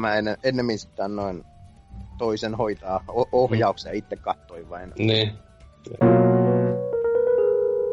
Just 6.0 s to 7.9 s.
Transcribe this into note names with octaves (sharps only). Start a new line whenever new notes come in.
B2 F#3 A#3 F4 C#5
B4
A#4
A#4
B4
B4
G#4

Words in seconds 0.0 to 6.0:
mä en, ennemmin sitten noin toisen hoitaa ohjauksia mm. itse kattoin vain. Niin.